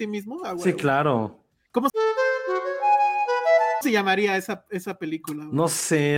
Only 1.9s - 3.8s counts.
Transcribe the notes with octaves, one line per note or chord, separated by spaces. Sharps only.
A4
C5
F#4
C#5
G#5
G#5
B4
E5
A5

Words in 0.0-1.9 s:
ti mismo? Ah, Sí, claro. ¿Cómo